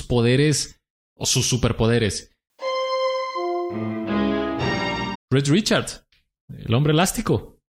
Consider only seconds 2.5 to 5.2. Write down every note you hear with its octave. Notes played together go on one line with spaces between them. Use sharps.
C5 C6
F4
A2 E4
C#2 G#3
A#1 G3 A#5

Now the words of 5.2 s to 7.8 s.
Red Richards, el hombre elástico.